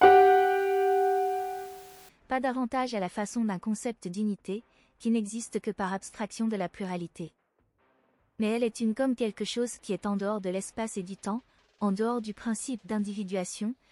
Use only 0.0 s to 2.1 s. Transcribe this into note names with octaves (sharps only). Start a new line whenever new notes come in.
G4 F#5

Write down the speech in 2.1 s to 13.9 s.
pas davantage à la façon d'un concept d'unité, qui n'existe que par abstraction de la pluralité. Mais elle est une comme quelque chose qui est en dehors de l'espace et du temps, en dehors du principe d'individuation,